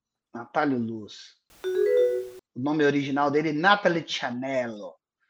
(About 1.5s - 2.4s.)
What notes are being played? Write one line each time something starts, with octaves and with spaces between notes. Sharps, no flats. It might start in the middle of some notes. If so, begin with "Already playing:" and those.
F#4
G#4
B4
F#4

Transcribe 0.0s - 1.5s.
Natálio Luz.